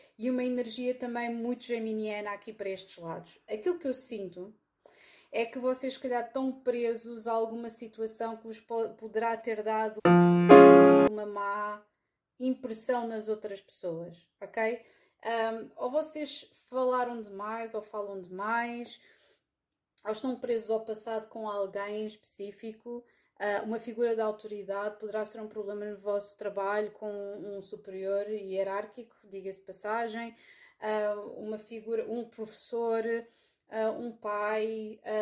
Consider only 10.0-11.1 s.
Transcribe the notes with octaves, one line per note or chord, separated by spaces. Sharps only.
F3
G#3 C#4 F4 G#4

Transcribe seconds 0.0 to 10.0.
E uma energia também muito geminiana aqui para estes lados. Aquilo que eu sinto é que vocês, se calhar, estão presos a alguma situação que vos poderá ter dado